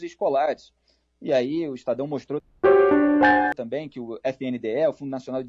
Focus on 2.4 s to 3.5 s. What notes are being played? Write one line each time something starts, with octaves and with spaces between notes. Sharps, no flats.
F#4 G4 C5 C#5
D4
C5 F#5 G#5 G6 A6